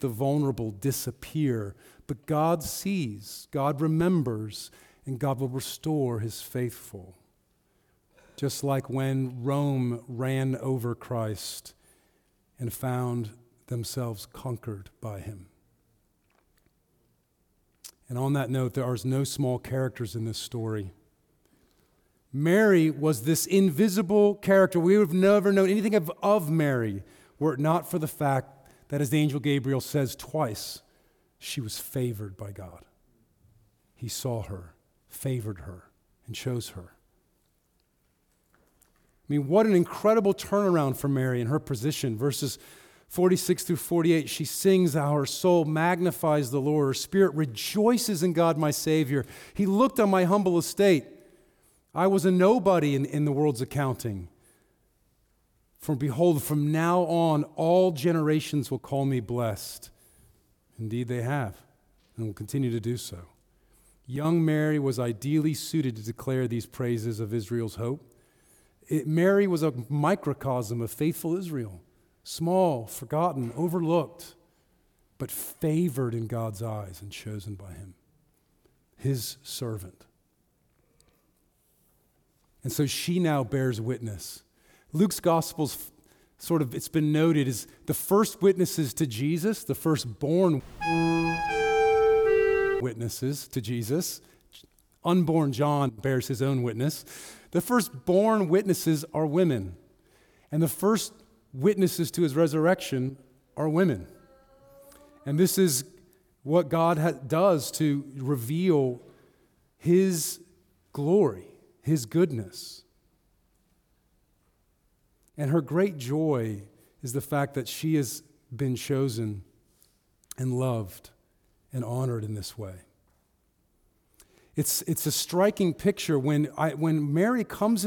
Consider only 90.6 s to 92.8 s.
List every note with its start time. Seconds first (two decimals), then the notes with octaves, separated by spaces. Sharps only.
90.81 E3 G#5
91.48 A4 G5
92.24 G4